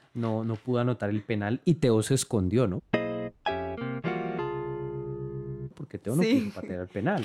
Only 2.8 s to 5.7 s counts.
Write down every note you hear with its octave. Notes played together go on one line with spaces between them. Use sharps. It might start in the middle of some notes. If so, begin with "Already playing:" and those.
B1 A#3 E4 G#4 C5 D#5
F2 C#4 G4 E5 G#5
C3 A#3
E3 F3 G3 A#3 F4 F#4
C2 C#3 F4 G#4 A5